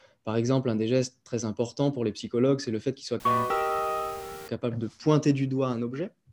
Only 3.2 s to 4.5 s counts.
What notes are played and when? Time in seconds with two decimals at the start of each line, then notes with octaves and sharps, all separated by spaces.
3.25 A#2 G3 F#4 B4 D#5 C#6
3.50 G4 A#4 D#5 E6